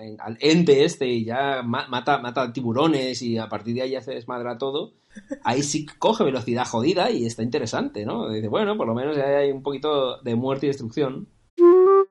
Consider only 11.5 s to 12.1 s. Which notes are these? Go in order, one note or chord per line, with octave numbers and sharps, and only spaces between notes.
F4
F#4
G4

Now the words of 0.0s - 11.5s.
al ente este y ya ma- mata, mata tiburones y a partir de ahí ya se desmadra todo, ahí sí coge velocidad jodida y está interesante, ¿no? Dice, bueno, por lo menos ya hay un poquito de muerte y destrucción